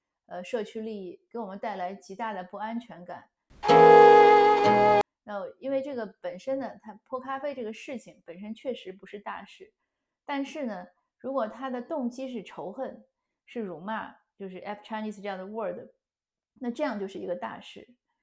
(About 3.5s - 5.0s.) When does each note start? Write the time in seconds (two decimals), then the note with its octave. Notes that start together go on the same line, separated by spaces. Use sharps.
3.68 E3 A#3 C#4 E4 G#4
4.64 B2 G#3 D#4 G#4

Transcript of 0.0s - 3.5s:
呃，社区利益，给我们带来极大的不安全感。